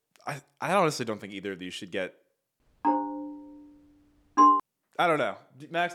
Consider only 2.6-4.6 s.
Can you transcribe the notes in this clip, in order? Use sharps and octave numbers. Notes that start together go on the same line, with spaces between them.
D4 G4 C5 A#5
D4 G4 A#4 C6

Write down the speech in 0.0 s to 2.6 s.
I I honestly don't think either of these should get.